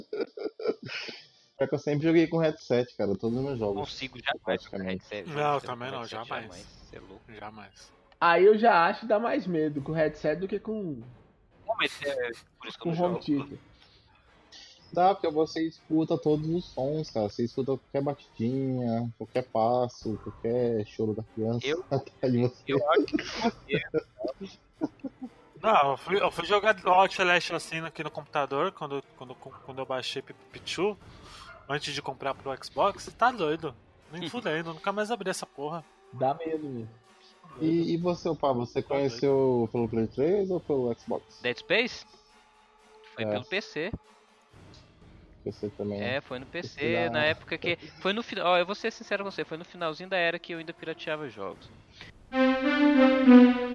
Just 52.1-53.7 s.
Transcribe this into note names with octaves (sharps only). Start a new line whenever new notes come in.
C4
D4
C4
B3